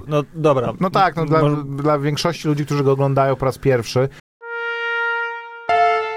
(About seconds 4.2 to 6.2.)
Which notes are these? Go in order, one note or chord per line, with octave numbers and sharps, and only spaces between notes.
A#4
A4 F5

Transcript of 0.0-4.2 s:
no dobra. no tak, no dla, Może- dla większości ludzi, którzy go oglądają po raz pierwszy,